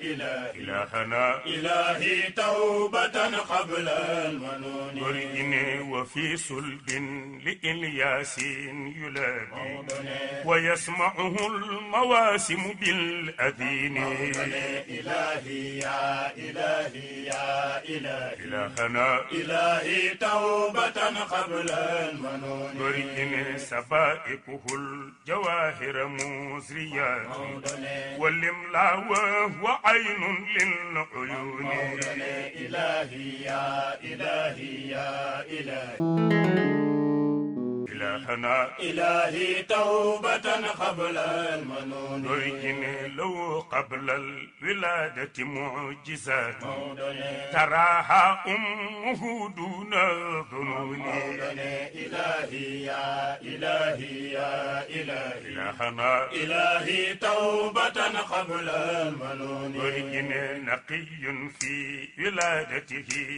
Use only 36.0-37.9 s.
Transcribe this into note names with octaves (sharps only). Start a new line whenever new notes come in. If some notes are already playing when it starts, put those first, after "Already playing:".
Already playing: E3
A3
G#3
F#3
G#3
D3
B2